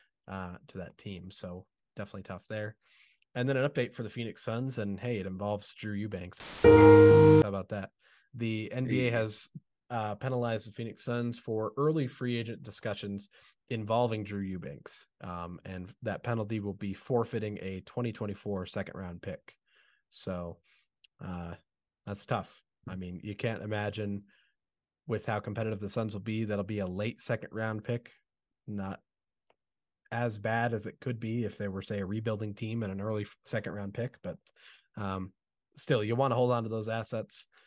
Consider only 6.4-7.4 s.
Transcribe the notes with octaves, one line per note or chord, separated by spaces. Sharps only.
G#2 A#4
D#3